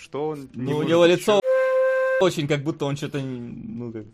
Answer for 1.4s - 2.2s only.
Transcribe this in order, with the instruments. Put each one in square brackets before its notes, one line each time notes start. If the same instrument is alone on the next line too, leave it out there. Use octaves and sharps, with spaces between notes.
[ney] C5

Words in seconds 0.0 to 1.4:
Что он Ну, у него лицо ещё?